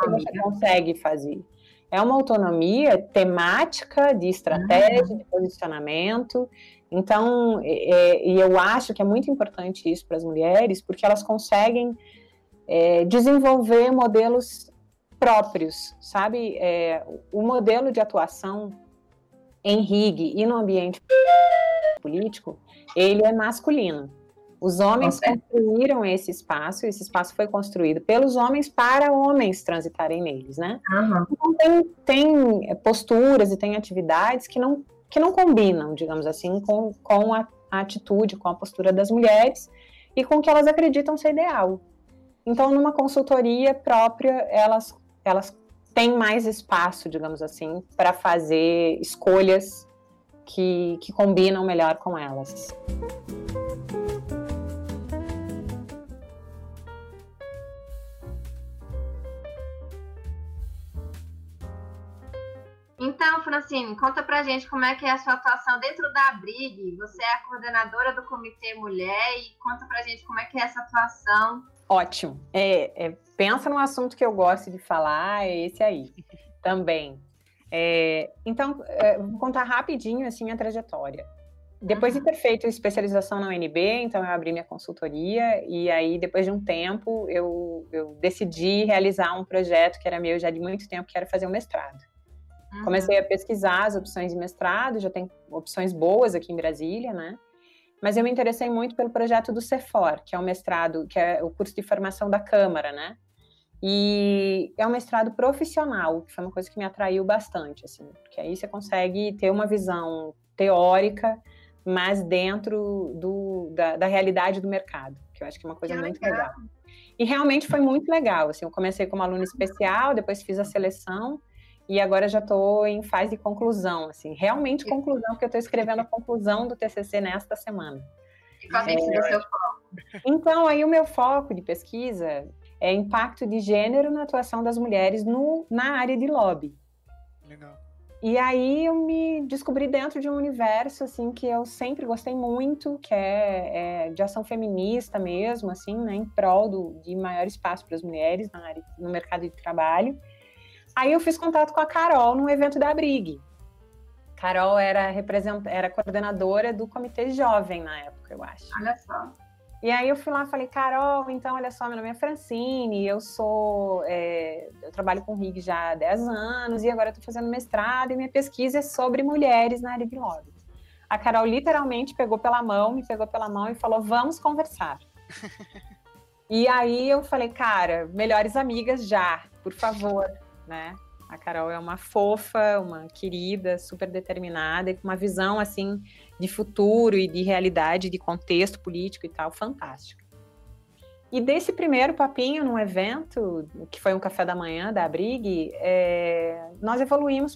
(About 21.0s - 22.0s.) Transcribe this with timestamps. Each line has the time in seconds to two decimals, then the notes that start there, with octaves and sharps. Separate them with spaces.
21.10 C5
21.26 F5
21.51 E5
21.82 D#5